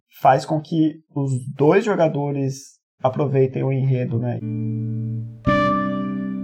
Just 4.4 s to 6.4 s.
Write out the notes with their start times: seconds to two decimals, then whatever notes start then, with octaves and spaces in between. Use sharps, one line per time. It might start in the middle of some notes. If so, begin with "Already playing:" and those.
Already playing: A#2 A3 D4
5.47 C3 G3 D4 D5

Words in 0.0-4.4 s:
faz com que os dois jogadores aproveitem o enredo, né?